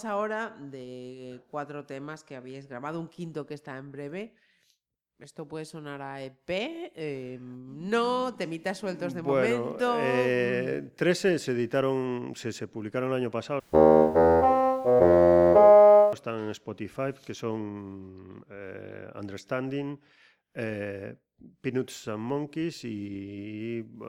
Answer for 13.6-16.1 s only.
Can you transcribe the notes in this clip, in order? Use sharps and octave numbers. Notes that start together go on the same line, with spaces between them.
D#2
E2
C4
B2
F2
G#3